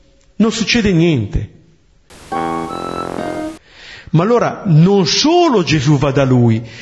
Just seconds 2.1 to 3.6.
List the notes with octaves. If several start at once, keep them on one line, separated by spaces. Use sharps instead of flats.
E2 G5 C#6
F1 E6
D#4 F5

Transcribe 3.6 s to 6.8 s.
Ma allora non solo Gesù va da lui,